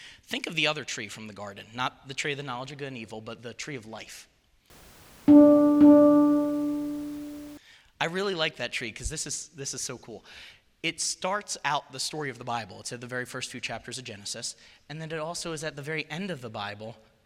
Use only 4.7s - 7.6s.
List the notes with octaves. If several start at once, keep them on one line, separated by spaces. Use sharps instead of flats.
D4
D4